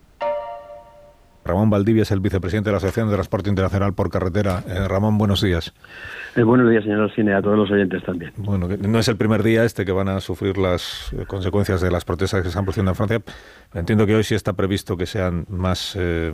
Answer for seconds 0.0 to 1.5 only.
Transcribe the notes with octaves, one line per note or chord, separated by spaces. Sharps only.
D5 F5 A#5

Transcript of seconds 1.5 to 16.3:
Ramón Valdivia es el vicepresidente de la Asociación de Transporte Internacional por Carretera. Eh, Ramón, buenos días. Eh, buenos días, señor Cine, a todos los oyentes también. Bueno, no es el primer día este que van a sufrir las eh, consecuencias de las protestas que se están produciendo en Francia. Entiendo que hoy sí está previsto que sean más,